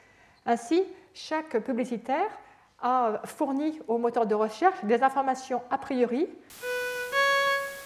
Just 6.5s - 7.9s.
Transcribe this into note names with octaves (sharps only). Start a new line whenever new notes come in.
B4
C#5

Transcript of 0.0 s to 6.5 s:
Ainsi, chaque publicitaire a fourni au moteur de recherche des informations a priori